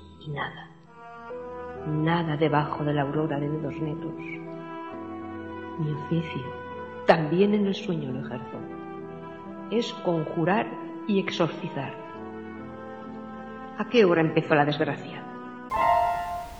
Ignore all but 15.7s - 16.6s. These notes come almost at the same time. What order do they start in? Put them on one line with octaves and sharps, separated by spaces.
C6 A5 E5 A#5 F5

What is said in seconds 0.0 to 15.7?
y nada. Nada debajo de la aurora de dedos negros. Mi oficio, también en el sueño lo ejerzo, es conjurar y exorcizar. ¿A qué hora empezó la desgracia?